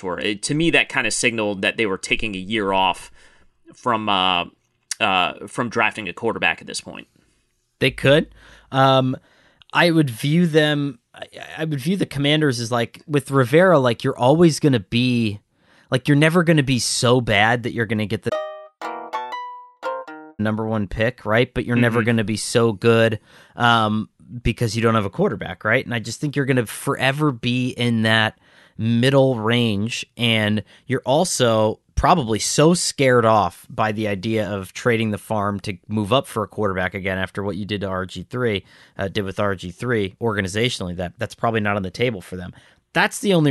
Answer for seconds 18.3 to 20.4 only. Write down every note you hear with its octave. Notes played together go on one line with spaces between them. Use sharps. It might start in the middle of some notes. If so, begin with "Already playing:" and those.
G4 D#5
B2 E3 A#3
B2 A5 C#6
B5
C#3 A#4 C5
D#3